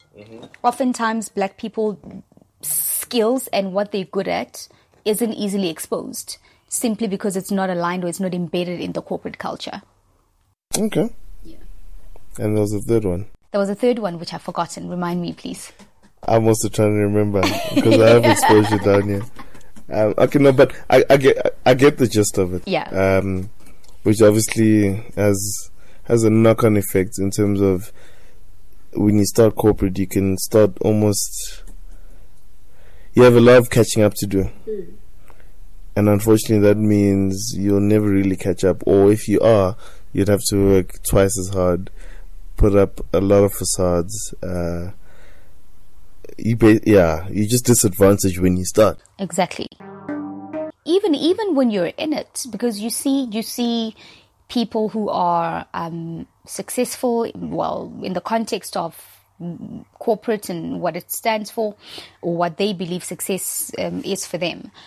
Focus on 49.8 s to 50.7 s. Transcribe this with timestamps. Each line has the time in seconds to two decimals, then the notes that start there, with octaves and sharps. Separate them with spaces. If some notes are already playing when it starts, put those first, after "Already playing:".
Already playing: G#2 D#3 G3
50.08 G#2 D4
50.53 G3 D#4